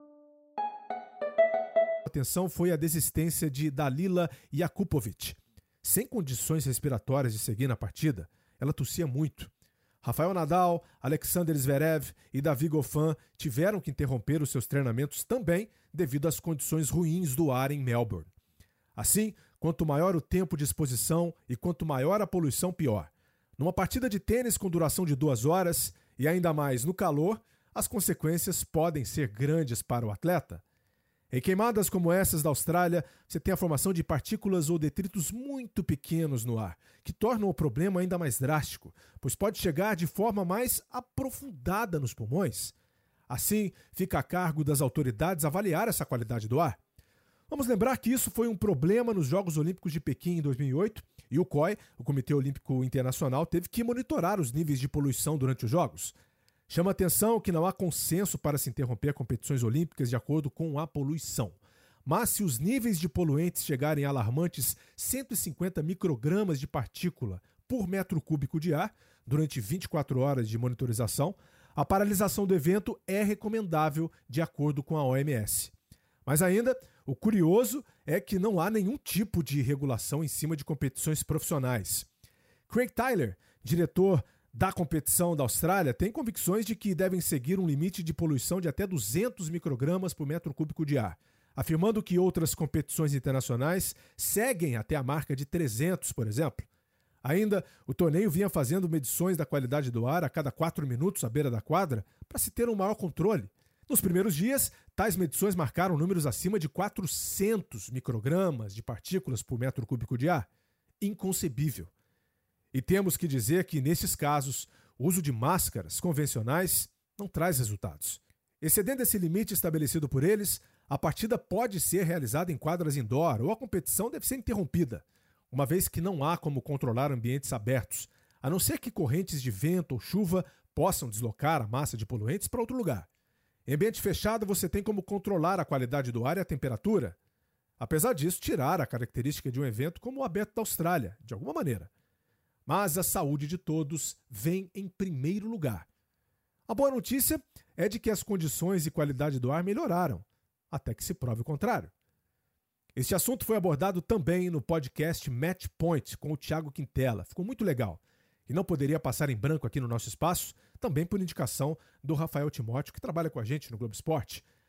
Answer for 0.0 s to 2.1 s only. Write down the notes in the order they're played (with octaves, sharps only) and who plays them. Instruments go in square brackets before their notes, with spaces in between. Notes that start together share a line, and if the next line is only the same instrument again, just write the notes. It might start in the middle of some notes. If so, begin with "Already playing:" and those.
Already playing: [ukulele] D4
G#5
F#5
D5
E5
F#5
E5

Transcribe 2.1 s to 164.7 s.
atenção foi a desistência de Dalila Jakupovic. Sem condições respiratórias de seguir na partida, ela tossia muito. Rafael Nadal, Alexander Zverev e Davi Goffin tiveram que interromper os seus treinamentos também devido às condições ruins do ar em Melbourne. Assim, quanto maior o tempo de exposição e quanto maior a poluição, pior. Numa partida de tênis com duração de duas horas, e ainda mais no calor, as consequências podem ser grandes para o atleta. Em queimadas como essas da Austrália, você tem a formação de partículas ou detritos muito pequenos no ar, que tornam o problema ainda mais drástico, pois pode chegar de forma mais aprofundada nos pulmões. Assim, fica a cargo das autoridades avaliar essa qualidade do ar. Vamos lembrar que isso foi um problema nos Jogos Olímpicos de Pequim em 2008 e o COI, o Comitê Olímpico Internacional, teve que monitorar os níveis de poluição durante os Jogos. Chama atenção que não há consenso para se interromper competições olímpicas de acordo com a poluição. Mas se os níveis de poluentes chegarem a alarmantes 150 microgramas de partícula por metro cúbico de ar durante 24 horas de monitorização, a paralisação do evento é recomendável de acordo com a OMS. Mas ainda, o curioso é que não há nenhum tipo de regulação em cima de competições profissionais. Craig Tyler, diretor da competição da Austrália tem convicções de que devem seguir um limite de poluição de até 200 microgramas por metro cúbico de ar, afirmando que outras competições internacionais seguem até a marca de 300, por exemplo. Ainda, o torneio vinha fazendo medições da qualidade do ar a cada quatro minutos à beira da quadra para se ter um maior controle. Nos primeiros dias, tais medições marcaram números acima de 400 microgramas de partículas por metro cúbico de ar. Inconcebível. E temos que dizer que, nesses casos, o uso de máscaras convencionais não traz resultados. Excedendo esse limite estabelecido por eles, a partida pode ser realizada em quadras indoor ou a competição deve ser interrompida, uma vez que não há como controlar ambientes abertos, a não ser que correntes de vento ou chuva possam deslocar a massa de poluentes para outro lugar. Em ambiente fechado, você tem como controlar a qualidade do ar e a temperatura. Apesar disso, tirar a característica de um evento como o aberto da Austrália, de alguma maneira. Mas a saúde de todos vem em primeiro lugar. A boa notícia é de que as condições e qualidade do ar melhoraram, até que se prove o contrário. Este assunto foi abordado também no podcast Match Point com o Thiago Quintela. Ficou muito legal e não poderia passar em branco aqui no nosso espaço, também por indicação do Rafael Timóteo, que trabalha com a gente no Globo Esporte.